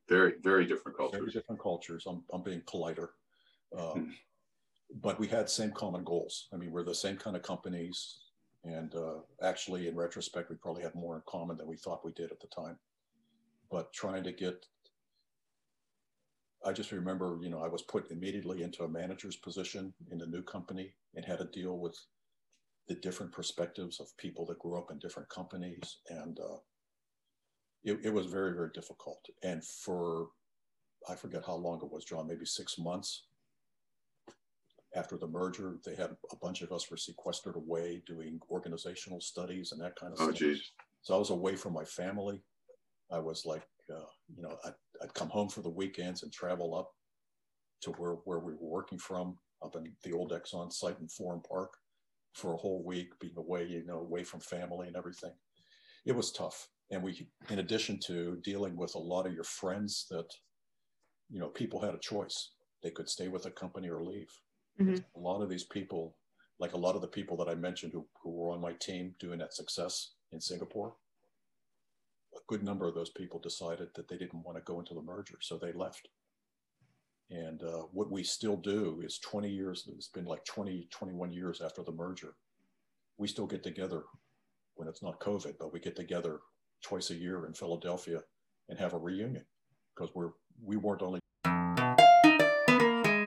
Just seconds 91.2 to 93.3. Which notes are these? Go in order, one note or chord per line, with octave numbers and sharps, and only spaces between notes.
F2
B2
F5
D#4
D5
B3
A#3
G#3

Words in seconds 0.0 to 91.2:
Very, very different cultures. Very different cultures. I'm, I'm being politer. Um, but we had same common goals. I mean, we're the same kind of companies. And uh, actually, in retrospect, we probably had more in common than we thought we did at the time. But trying to get, I just remember, you know, I was put immediately into a manager's position in the new company and had to deal with the different perspectives of people that grew up in different companies. And uh, it, it was very, very difficult. And for, I forget how long it was, John, maybe six months after the merger, they had a bunch of us were sequestered away doing organizational studies and that kind of oh, stuff. Geez. So I was away from my family. I was like, uh, you know, I'd, I'd, come home for the weekends and travel up to where, where we were working from, up in the old Exxon site in Florham Park for a whole week, being away, you know, away from family and everything. It was tough. And we, in addition to dealing with a lot of your friends that, you know, people had a choice. They could stay with a company or leave. Mm-hmm. A lot of these people, like a lot of the people that I mentioned who, who were on my team doing that success in Singapore, a good number of those people decided that they didn't want to go into the merger, so they left. And uh, what we still do is 20 years, it's been like 20, 21 years after the merger. We still get together when it's not COVID, but we get together twice a year in Philadelphia and have a reunion because we're we weren't only